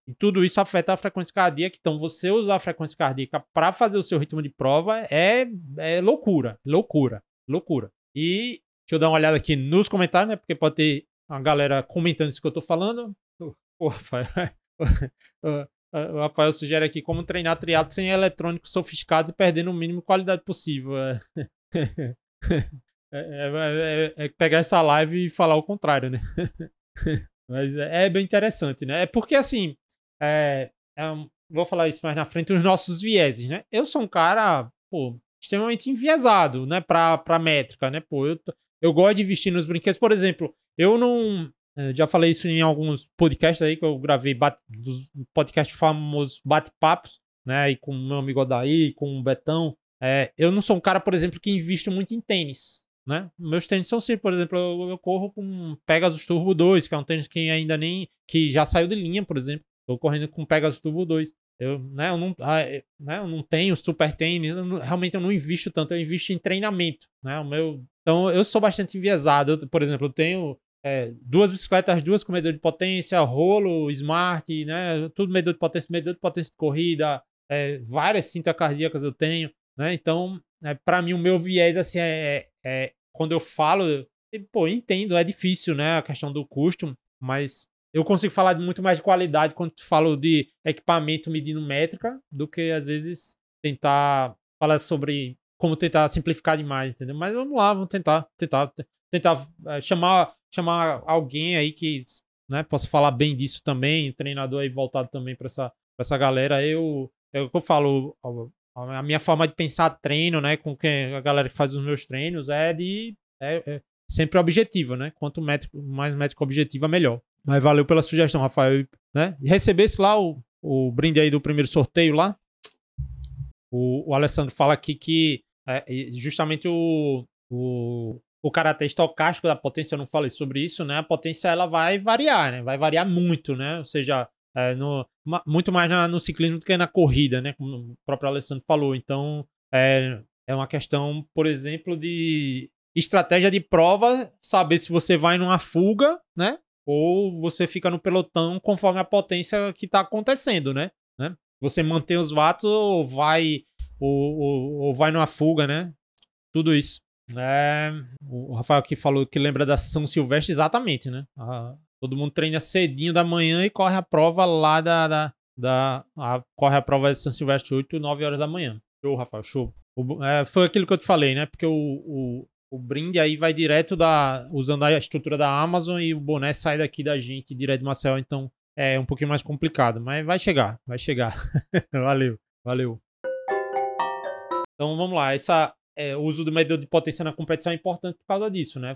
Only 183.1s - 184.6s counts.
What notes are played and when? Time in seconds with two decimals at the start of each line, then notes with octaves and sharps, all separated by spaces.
183.24 C5
183.48 F#4 G4 B4 D#5 G5
183.73 C5 G5
183.99 E5 F5 A#5 C#6 D6
184.24 C#5 D5 E5
184.51 F4 C5 E6